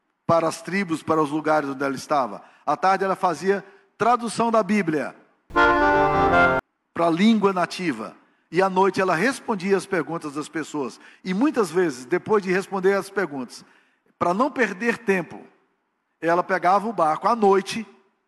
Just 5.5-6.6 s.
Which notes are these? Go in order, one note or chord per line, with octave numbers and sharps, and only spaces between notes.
D4 F4 A#4
F4
D4
G4
D3 G4
F2 G4
C3 C5 F5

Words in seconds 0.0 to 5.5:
para as tribos, para os lugares onde ela estava. À tarde, ela fazia tradução da Bíblia